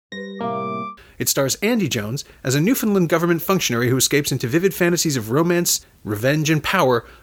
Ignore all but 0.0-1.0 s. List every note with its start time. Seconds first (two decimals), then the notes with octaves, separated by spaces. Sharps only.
0.12 G3 B4 C5 A#6
0.41 A2 C3 A#3 F5 D6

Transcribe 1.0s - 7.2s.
It stars Andy Jones as a Newfoundland government functionary who escapes into vivid fantasies of romance, revenge, and power,